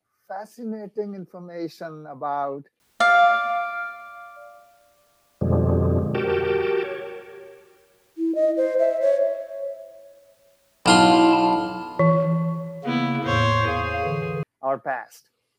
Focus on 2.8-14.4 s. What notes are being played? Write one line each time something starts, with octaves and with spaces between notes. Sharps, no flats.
D5 F5
F2 B2 D3 F3 G3 G#3
F#4 G4 A#4 G5 A5
C#5
E4
D#5
C5
E5
C#5
B1 E4 F4 A5 C6
E3
C#3 A#3 B3 E4
E2 A2 C5 C#5
G#4 F5
D3 E3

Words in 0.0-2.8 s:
fascinating information about